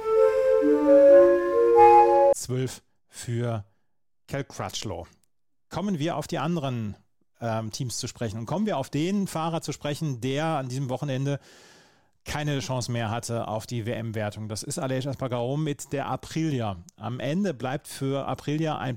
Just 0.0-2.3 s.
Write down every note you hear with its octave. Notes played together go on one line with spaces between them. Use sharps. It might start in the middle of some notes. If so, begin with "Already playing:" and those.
Already playing: A4
C5
A4
D4
C#5
F4
F4
A#4
F4 G#5
C#5